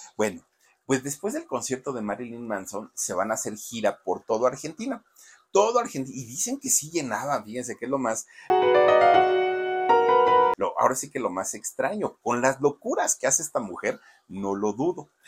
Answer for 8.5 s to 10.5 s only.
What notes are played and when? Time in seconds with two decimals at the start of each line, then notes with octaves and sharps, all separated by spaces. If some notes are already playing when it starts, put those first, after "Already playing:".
Already playing: F#4 G#4 F#5 A#5
8.62 B4
8.74 D5
8.88 D#5
9.01 F5
9.14 F#4 F#5
9.89 A#4 A#5
10.08 B4 B5
10.27 B4 B5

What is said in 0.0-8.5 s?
Bueno, pues después del concierto de Marilyn Manson se van a hacer gira por toda Argentina todo Argentina, y dicen que sí llenaba, fíjense que es lo más,